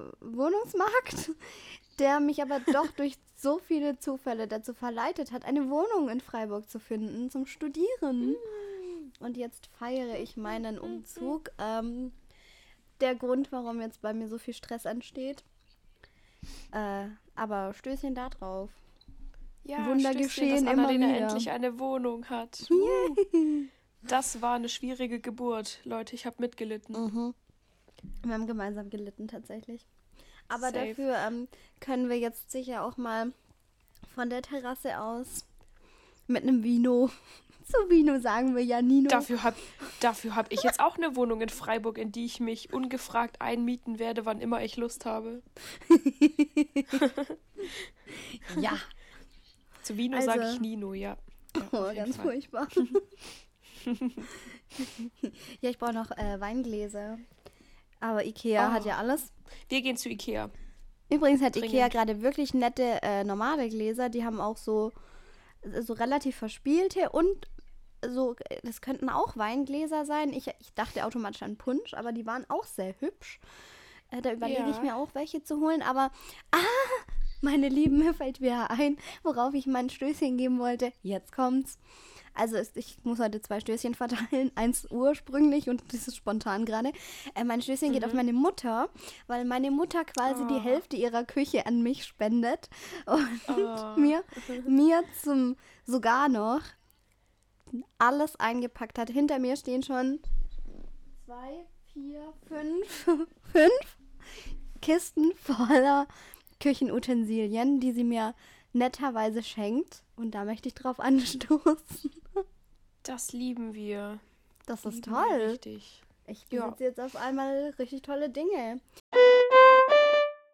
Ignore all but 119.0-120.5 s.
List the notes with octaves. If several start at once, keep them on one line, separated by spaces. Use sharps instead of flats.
B4
C5
D5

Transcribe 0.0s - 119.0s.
Wohnungsmarkt, der mich aber doch durch so viele Zufälle dazu verleitet hat, eine Wohnung in Freiburg zu finden zum Studieren. Und jetzt feiere ich meinen Umzug. Ähm, der Grund, warum jetzt bei mir so viel Stress entsteht. Äh, aber Stößchen da drauf. Ja, Wunder geschehen dass immer Annalena wieder. endlich eine Wohnung hat. Das war eine schwierige Geburt, Leute. Ich habe mitgelitten. Wir haben gemeinsam gelitten tatsächlich. Aber Safe. dafür ähm, können wir jetzt sicher auch mal von der Terrasse aus mit einem Vino. Zu Vino sagen wir ja Nino. Dafür habe dafür hab ich jetzt auch eine Wohnung in Freiburg, in die ich mich ungefragt einmieten werde, wann immer ich Lust habe. Ja. Zu Vino Also- sage ich Nino, ja. ja Oh, ganz Fall. furchtbar. ja, ich brauche noch äh, Weingläser. Aber Ikea Oh. hat ja alles. Wir gehen zu Ikea. Übrigens hat Dringend. Ikea gerade wirklich nette äh, normale Gläser. Die haben auch so, so relativ verspielte und so, das könnten auch Weingläser sein. Ich, ich dachte automatisch an Punsch, aber die waren auch sehr hübsch. Äh, da überlege Ja. ich mir auch, welche zu holen. Aber, ah, meine Lieben, mir fällt wieder ein, worauf ich mein Stößchen geben wollte. Jetzt kommt's. Also ich muss heute zwei Stößchen verteilen. Eins ursprünglich und das ist spontan gerade. Äh, mein Stößchen geht auf meine Mutter, weil meine Mutter quasi die Oh. Hälfte ihrer Küche an mich spendet und Oh. mir, mir zum sogar noch alles eingepackt hat. Hinter mir stehen schon zwei, vier, fünf, fünf Kisten voller Küchenutensilien, die sie mir netterweise schenkt. Und da möchte ich drauf anstoßen. Das lieben wir. Das ist Lieben wir toll. Richtig. Ich Ja. besitze jetzt auf einmal richtig tolle Dinge.